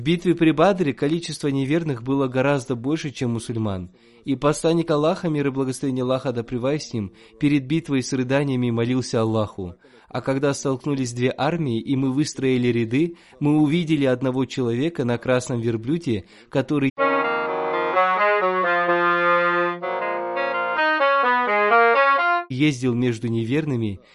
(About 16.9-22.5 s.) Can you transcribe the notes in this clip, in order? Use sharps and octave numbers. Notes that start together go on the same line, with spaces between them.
F2 D#3 C#4
A#3
F#3
F3
F#3
G#3
F#3
F3
F3
A#2 F3 F#3
G#3
C#4
F4
D#4
C#4
B3
G#3
A#3
C#4
F4